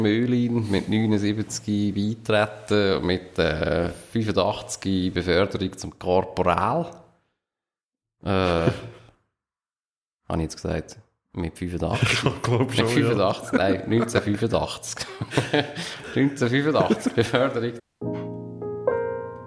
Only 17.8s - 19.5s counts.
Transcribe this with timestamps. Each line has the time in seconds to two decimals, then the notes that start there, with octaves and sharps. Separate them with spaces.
18.01 A#2 F3 C4 D#4 G#4
18.62 G#4
18.87 C5
18.91 A#4